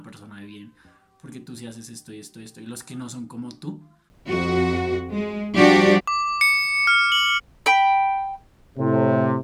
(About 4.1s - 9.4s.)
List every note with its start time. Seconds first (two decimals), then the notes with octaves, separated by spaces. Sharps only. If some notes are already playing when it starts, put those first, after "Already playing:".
4.28 F2 F#4
5.11 G#3
5.55 F3 G3 D4 F#4 G4 D5
6.07 D6
6.41 C#7
6.87 F6
7.12 F#7
7.66 G5 B5
8.78 A2 C3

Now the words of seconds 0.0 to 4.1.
persona de bien porque tú sí haces esto y esto y esto y los que no son como tú